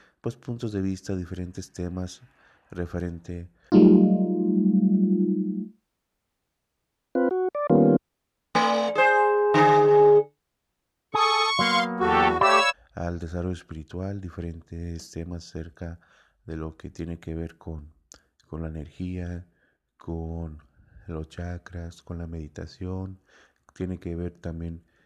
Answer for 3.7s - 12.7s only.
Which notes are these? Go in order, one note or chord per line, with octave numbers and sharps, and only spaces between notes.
F#3 G3 A3 D#4 F4
C4 F4 B4
F#4
D5
D#3 G3 A#3 B3 C#4 F4
A3
G#4 C5
D3 G#4
G#4 A4 C#6 D#6
F#3 A#3 B3 F5 C6
E2 F#4 G4 A4
A3 G4 C#5 D5 F5 B5 E6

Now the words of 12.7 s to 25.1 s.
al desarrollo espiritual, diferentes temas acerca de lo que tiene que ver con, con la energía, con los chakras, con la meditación, tiene que ver también,